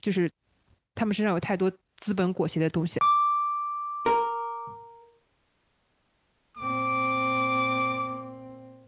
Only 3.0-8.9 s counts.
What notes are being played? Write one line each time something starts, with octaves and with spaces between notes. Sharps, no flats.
D6
A#4
A#2 C4 D6